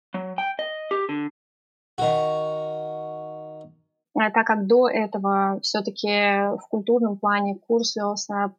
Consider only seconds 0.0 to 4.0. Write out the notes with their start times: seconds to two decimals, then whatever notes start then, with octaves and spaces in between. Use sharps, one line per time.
0.14 F#3
0.38 G5
0.59 D#5
0.91 G4
1.09 D3
1.98 D#3 F#4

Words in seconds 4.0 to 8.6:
так как до этого все-таки в культурном плане курс велся